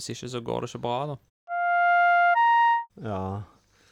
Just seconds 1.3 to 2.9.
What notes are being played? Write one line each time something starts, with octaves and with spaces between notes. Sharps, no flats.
F5
A#5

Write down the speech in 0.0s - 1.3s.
Hvis ikke så går det ikke bra, da.